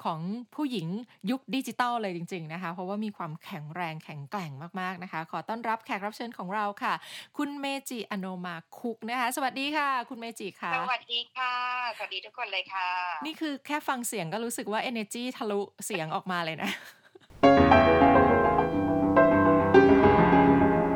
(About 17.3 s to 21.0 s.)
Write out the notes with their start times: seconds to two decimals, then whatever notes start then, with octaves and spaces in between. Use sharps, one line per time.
17.43 C#3 C#5 F5
17.57 E2
17.71 E2 E5 G5
17.86 E3
18.00 C#3 F5 G#5
18.15 E2 G#4 C5
18.29 E2 A#4 C#5
18.44 E3 F5 G#5
18.58 E3 E5 G5
18.73 G2
18.88 E3
19.02 G2
19.16 E3 C5 E5
19.31 G2
19.45 E3
19.60 G2
19.74 C#3 G4
19.89 C#2
20.03 C#2 G#4
20.18 F3
20.32 C#3 G#4
20.47 C#2
20.61 C#2 G#4
20.76 F3